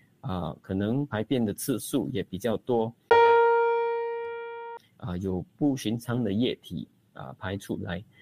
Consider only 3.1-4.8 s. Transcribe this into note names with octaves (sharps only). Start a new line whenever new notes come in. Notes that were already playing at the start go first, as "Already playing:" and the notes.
A#4